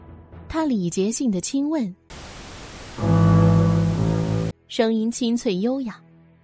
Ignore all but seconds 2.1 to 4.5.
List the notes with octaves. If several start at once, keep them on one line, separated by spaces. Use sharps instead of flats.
G#1 E3
A1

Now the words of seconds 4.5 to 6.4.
声音清脆优雅。